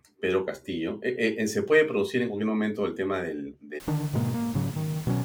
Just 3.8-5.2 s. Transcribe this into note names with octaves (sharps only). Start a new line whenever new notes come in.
D3 D#3 D4
G#2 B2 G#3 A#3
A#3
G#2 C#3 F#3
D#3
B2 F#3 C#4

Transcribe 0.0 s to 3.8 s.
Pedro Castillo. Eh, eh, se puede producir en cualquier momento el tema del,